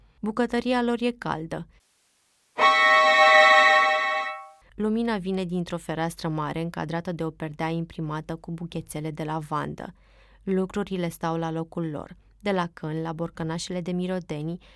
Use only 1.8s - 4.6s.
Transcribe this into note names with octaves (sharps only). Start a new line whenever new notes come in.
D#5 G5 C#6 E6 A#6 B6